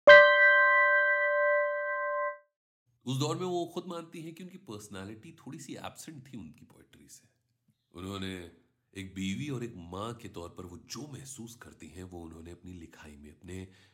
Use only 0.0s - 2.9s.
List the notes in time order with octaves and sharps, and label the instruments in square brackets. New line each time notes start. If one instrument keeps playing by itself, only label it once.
[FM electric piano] D5 C6 G6 B6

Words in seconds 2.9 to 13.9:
उस दौर में वो खुद मानती हैं कि उनकी पर्सनालिटी थोड़ी सी एबसेंट थी उनकी पोइट्री से। उन्होंने एक बीवी और एक माँ के तौर पर वो जो महसूस करती हैं, वो उन्होंने अपनी लिखाई में, अपने